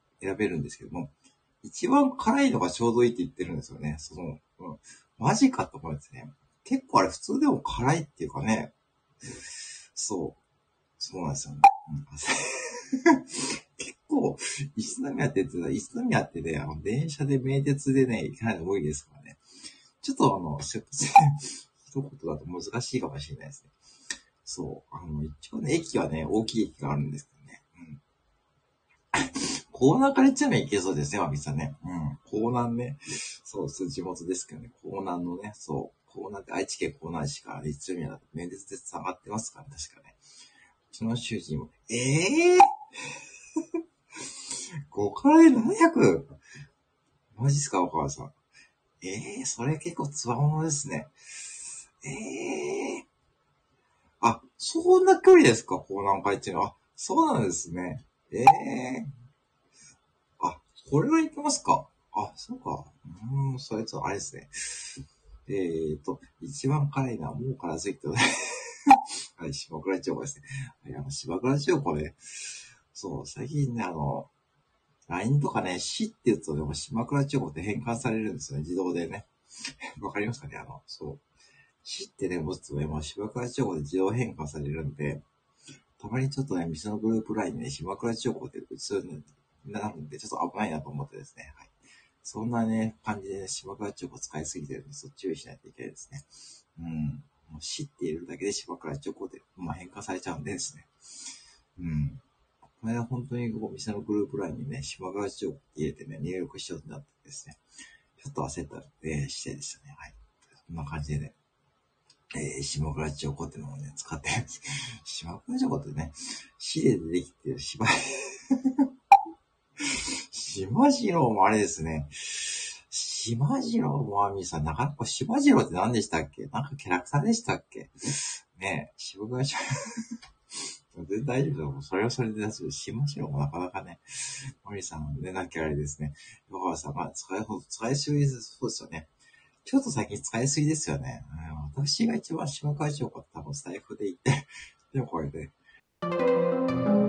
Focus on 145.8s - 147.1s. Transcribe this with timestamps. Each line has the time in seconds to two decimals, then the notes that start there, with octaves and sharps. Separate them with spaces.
146.02 F3 D5
146.12 C5
146.19 C4 B4
146.28 C5
146.36 F3
146.52 C4
146.68 B2 D5
146.86 G#3 C4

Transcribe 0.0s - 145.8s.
選べるんですけども、一番辛いのがちょうどいいって言ってるんですよね。その、うん、マジかと思うんですね。結構あれ普通でも辛いっていうかね、そう、そうなんですよね。結構、石宮って言ってた、石宮ってね、あの、電車で名鉄でね、行かないの多いですからね。ちょっとあの、一言だと難しいかもしれないですね。そう。あの、一応ね、駅はね、大きい駅があるんですけどね。うん。コーナーから行っちゃえばいけそうですね、わびさんね。うん。コーナーね。そう、そう、地元ですけどね、コーナーのね、そう、コーナーって愛知県コーナー市から一宮だと名鉄で下がってますから、ね、確かね。うちの主人も、ええー、5からで 700? マジっすか、お母さん。ええー、それ結構つわものですね。ええー、あ、そんな距離ですか、港南海っていうの？は。そうなんですね。ええー、あ、これは行きますか？あ、そうか。うん、そいつはあれですね。えーと、一番辛いのはもう辛すぎて、はい、島倉千代子ですね。はい、あの、島倉千代子ね。そう、最近ね、あの、LINE とかね、死って言うとでも島倉千代子って変換されるんですよね、自動でね。わかりますかね？あの、そう。死ってね、持つとね、もう島倉千代子で自動変換されるんで、たまにちょっとね、店のグループ LINE でね、島倉千代子って打ちそうに なるんで、ちょっと危ないなと思ってですね。はい。そんなね、感じでね、島倉千代子使いすぎてるんで、そっ注意しないといけないですね。うん。もう死って入れるだけで島倉千代子で、まあ、変換されちゃうんでですね。うん。この間本当にこう店のグループ LINE にね、島倉千代子入れてね、入力しようとなってですね、ちょっと焦った、えー、姿勢でしたね。はい。こんな感じでね、えー、島倉千代子ってのをね、使ってるんです。島倉千代子ってね、死で出てきてる芝居。島次郎もあれですね。島次郎もあみさん、なかなか島次郎って何でしたっけ？なんかキャラクターでしたっけ？ねえ、島倉千代全然大丈夫だもん。それはそれで大丈夫。島次郎もなかなかね、マミさんね、なきゃあれですね。横川さん、ま、使い、使いすぎずそうですよね。ちょっと最近使いすぎですよね。私が一番島会長か多分スタイフで言って、でもこれで、